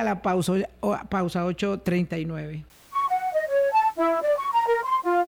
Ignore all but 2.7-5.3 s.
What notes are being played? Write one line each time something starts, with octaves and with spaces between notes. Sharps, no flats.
C#6
F#5
D#5
C#5
A5
E4
D5
C#6
A#5
A#4
C6
F4